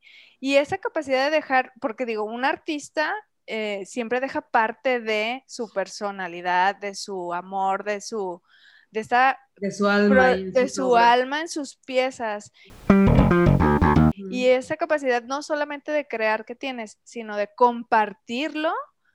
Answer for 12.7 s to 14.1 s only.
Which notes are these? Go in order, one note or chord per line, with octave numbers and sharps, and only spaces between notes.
G3
D#1
F1
F3
F#1
D2
D2
D#2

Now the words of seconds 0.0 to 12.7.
y esa capacidad de dejar, porque digo, un artista eh, siempre deja parte de su personalidad, de su amor, de su, de esta de su alma, de su alma en sus piezas.